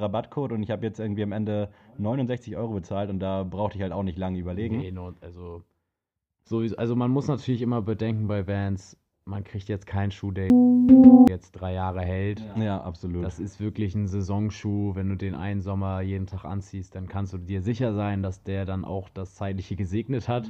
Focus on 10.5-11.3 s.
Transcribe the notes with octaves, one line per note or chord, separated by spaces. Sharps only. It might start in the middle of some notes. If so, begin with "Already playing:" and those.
Already playing: B3
C4
B3